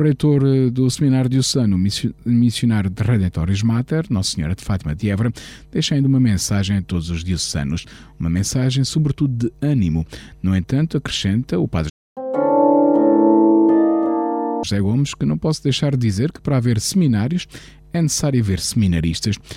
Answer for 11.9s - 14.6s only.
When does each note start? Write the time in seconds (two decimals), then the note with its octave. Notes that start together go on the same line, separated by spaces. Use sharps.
12.17 C4
12.34 D3 E3 C#4 D4
12.94 A2 A#4
13.69 D5 D#5 F5 A5
14.03 A#3 D4